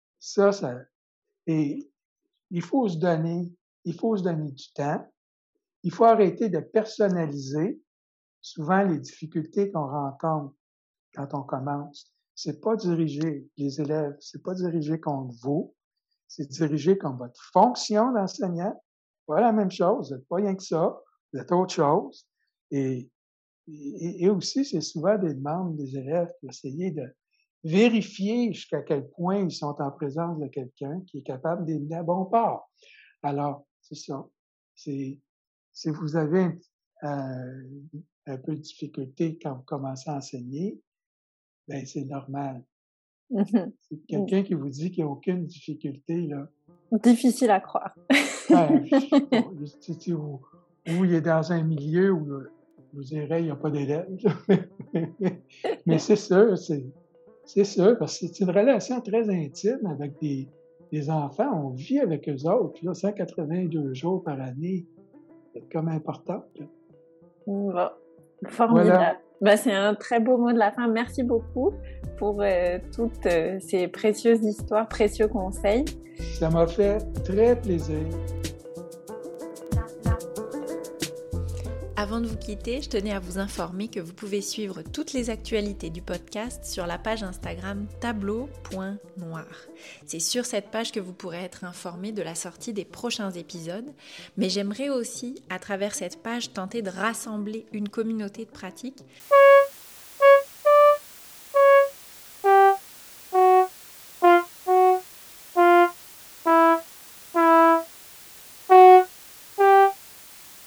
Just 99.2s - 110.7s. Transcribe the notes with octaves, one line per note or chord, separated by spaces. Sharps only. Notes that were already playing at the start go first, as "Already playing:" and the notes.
C#5
C#5
D5
C#5
G4
F#4
F4
F#4
F4
E4
E4
F#4
G4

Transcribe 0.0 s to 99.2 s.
ça, ça... Et il faut se donner, il faut se donner du temps. Il faut arrêter de personnaliser souvent les difficultés qu'on rencontre quand on commence. C'est pas diriger les élèves, c'est pas diriger contre vous, c'est diriger comme votre fonction d'enseignant. Pas la même chose, vous n'êtes pas rien que ça, vous êtes autre chose. Et, et, aussi, c'est souvent des demandes des élèves pour essayer de vérifier jusqu'à quel point ils sont en présence de quelqu'un qui est capable d'aider à bon port. Alors, c'est ça. C'est, si vous avez un, un peu de difficulté quand vous commencez à enseigner, ben c'est normal. Mm-hmm. C'est quelqu'un qui vous dit qu'il n'y a aucune difficulté, là. Difficile à croire. ou, il est dans un milieu où, je vous dirais, il n'y a pas d'élèves. Mais c'est sûr, c'est, c'est sûr, parce que c'est une relation très intime avec des, des enfants. On vit avec eux autres, là, 182 jours par année. C'est comme important. Formidable. Bah, c'est un très beau mot de la fin. Merci beaucoup pour euh, toutes euh, ces précieuses histoires, précieux conseils. Ça m'a fait très plaisir. Avant de vous quitter, je tenais à vous informer que vous pouvez suivre toutes les actualités du podcast sur la page Instagram tableau.noir. C'est sur cette page que vous pourrez être informé de la sortie des prochains épisodes, mais j'aimerais aussi, à travers cette page, tenter de rassembler une communauté de pratique